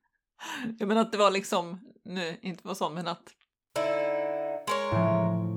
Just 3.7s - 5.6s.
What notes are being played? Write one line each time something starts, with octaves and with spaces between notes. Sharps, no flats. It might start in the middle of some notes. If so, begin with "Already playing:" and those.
D3 D#4 E4
G#3 A#4 C#5
A2 F3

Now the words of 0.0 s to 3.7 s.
jag menar att det var liksom, nu inte var så, men att